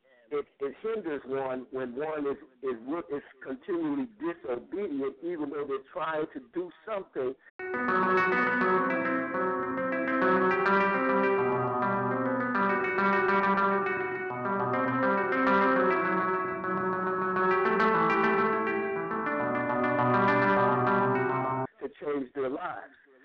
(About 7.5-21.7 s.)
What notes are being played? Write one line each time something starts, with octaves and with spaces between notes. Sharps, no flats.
F#4
B3
F#3
F#3
F#4
B3
B3
F#3
C4
E4
C4
C4
F#3
C4
C4
C4
E4
C4
F#3
F#3
G4
G3
G4
C4
G3
G4
B2
B2
B2
G3
B2
C4
B3
B3
G3
F#4
F#4
G3
F#4
G3
G3
G3
F#4
F#4
F#4
F#4
B2
G3
B2
C4
C4
G3
F#4
C4
G3
C4
F#3
E4
F#3
F#3
E4
E4
F#3
F#3
F#3
F#3
F#3
F#3
G4
A3
A3
E3
G4
A3
A3
E4
G4
E4
E3
A3
D4
B2
D4
B2
D4
B2
G3
D4
G3
B2
B2
G3
C3
F#4
C3
C3